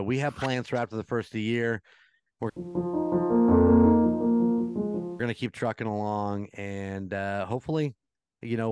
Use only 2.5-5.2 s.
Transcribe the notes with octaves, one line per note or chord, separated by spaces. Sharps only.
F3
F3
D#4
F3
A#3
F2
A#3
D#4
F3
A#3
F3
F3
G#3
F3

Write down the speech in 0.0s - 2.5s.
we have plans for after the first of the year. We're